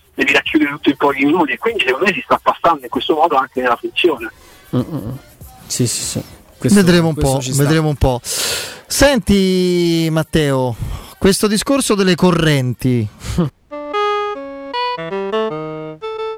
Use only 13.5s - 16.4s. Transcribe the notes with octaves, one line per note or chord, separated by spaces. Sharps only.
D4
G#4
C#4
B4
E3
G3
A3
D#3
A4
A4